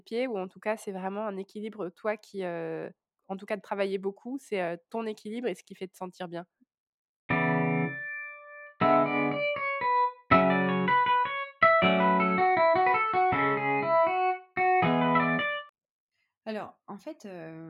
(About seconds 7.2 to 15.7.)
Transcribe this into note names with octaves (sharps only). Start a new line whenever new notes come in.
C#3 E3 B3 D5
D3 G#3 B3 E5
D5
D5
C#5
B4
C#3 F#3 C#4 E5
D5
C#5
B4
B4
C#5
E5
F#3 A3 C#4 D5
B4
A4
F#4
E4
F#4
B4
A4
F#4
C#3 G#3 C#4 A4
G#4
E4
F#4
F#4
E3 G#3 B3 G#4
B4
E5
D5
D5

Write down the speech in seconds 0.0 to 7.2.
pied ou en tout cas, c'est vraiment un équilibre, toi qui, en tout cas de travailler beaucoup, c'est, ton équilibre et ce qui fait te sentir bien?